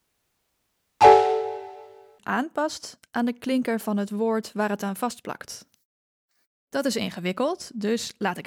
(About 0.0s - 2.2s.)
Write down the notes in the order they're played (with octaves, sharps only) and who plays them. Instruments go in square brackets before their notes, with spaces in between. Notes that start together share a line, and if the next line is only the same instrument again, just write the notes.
[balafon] G4 A4 D5 F#5 G#5 A5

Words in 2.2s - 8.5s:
aanpast aan de klinker van het woord waar het aan vastplakt. Dat is ingewikkeld, dus laat ik